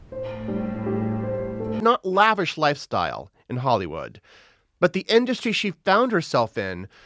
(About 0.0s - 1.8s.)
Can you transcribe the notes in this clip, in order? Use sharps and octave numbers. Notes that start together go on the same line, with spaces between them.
A2 C5
G3
G4
C5
A3